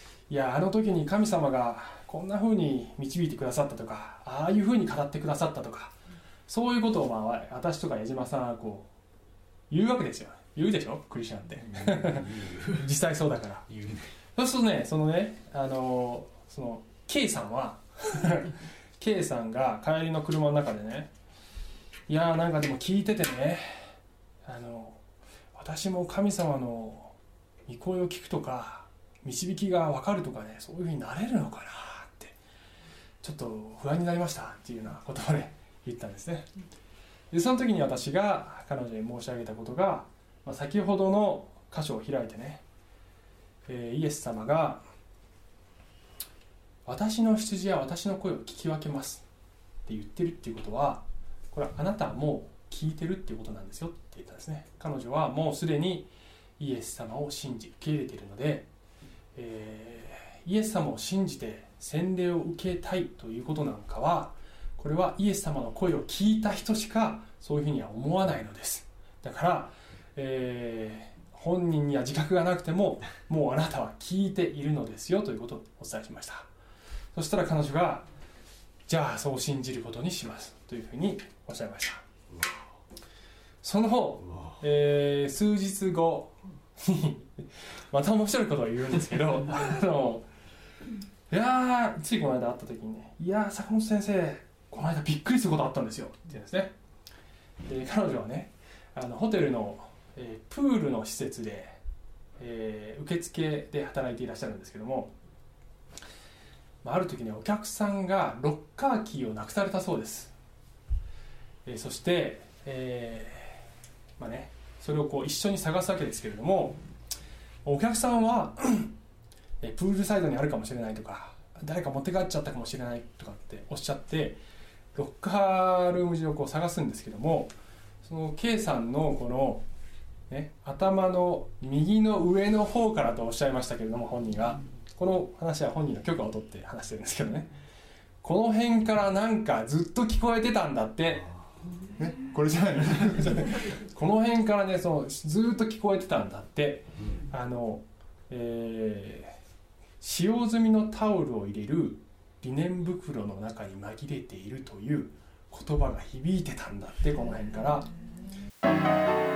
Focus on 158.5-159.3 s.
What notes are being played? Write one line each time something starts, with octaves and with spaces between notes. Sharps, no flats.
F#2 D#3 C#5 E5
D#5 F#5
F#4 A4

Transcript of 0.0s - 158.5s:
いやあの時に神様がこんな風に導いてくださったとかああいう風に語ってくださったとかそういうことをまあ私とか矢島さんはこう言うわけですよ。言うでしょ？クリスチャンって。実際そうだから。そうするとねそのねあのその K さんは K さんが帰りの車の中でね いやーなんかでも聞いててね。あの私も神様の御声を聞くとか導きが分かるとかねそういうふうになれるのかなってちょっと不安になりましたっていうようなことをね言ったんですね。でその時に私が彼女に申し上げたことが、まあ、先ほどの箇所を開いてね、えーイエス様が「私の羊は私の声を聞き分けます」って言ってるっていうことはこれはあなたもう聞いてるっていうことなんですよって言ったんですね。彼女はもうすでにイエス様を信じ受け入れているので、えーイエス様を信じて洗礼を受けたいということなんかはこれはイエス様の声を聞いた人しかそういうふうには思わないのです。だから、えー本人には自覚がなくてももうあなたは聞いているのですよということをお伝えしました。そしたら彼女がじゃあそう信じることにします。というふうにおっしゃいました。その、えー数日後にまた面白いことを言うんですけど あのいやーついこの間会った時にね「いやー坂本先生この間びっくりすることあったんですよ」って言うんですね。で彼女はねあのホテルの、えープールの施設で、えー受付で働いていらっしゃるんですけども、まあ、ある時にお客さんがロッカーキーをなくされたそうです、えーそして、えーまあね、それをこう一緒に探すわけですけれどもお客さんはえプールサイドにあるかもしれないとか誰か持って帰っちゃったかもしれないとかっておっしゃってロッカールーム上をこう探すんですけども その K さんのこの、ね、頭の右の上の方からとおっしゃいましたけれども本人がこの話は本人の許可を取って話してるんですけどね。この辺からなんかずっと聞こえてたんだってね、これじゃないこの辺からねそのずっと聞こえてたんだって。あの、えー使用済みのタオルを入れるリネン袋の中に紛れているという言葉が響いてたんだってこの辺から。